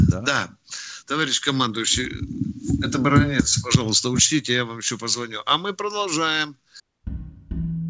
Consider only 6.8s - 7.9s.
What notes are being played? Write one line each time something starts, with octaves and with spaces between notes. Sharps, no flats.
D#3
E3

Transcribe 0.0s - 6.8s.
да. Да. Товарищ командующий, это баронец, пожалуйста, учтите, я вам еще позвоню. А мы продолжаем.